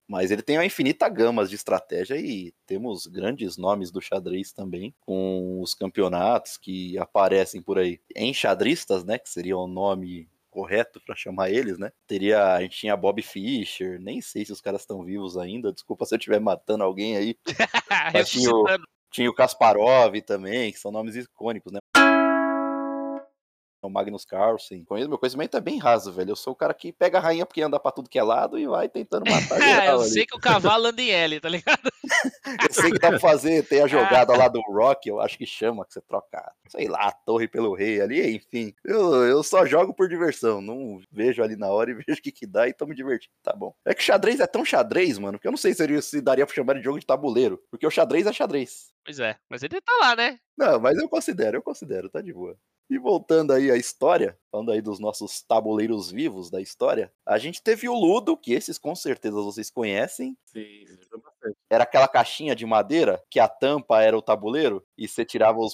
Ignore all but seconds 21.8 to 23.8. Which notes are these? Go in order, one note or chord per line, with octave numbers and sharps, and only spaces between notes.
C#4 E4 F6